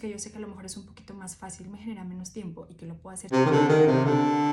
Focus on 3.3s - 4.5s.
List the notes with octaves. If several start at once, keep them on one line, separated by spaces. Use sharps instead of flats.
C3
D#3
D3
D#3
C3
D3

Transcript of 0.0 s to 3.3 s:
que yo sé que a lo mejor es un poquito más fácil, me genera menos tiempo y que lo puedo hacer